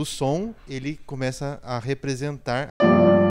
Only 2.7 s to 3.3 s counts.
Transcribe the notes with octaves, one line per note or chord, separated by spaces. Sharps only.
G2 F3 D5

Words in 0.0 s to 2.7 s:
o som ele começa a representar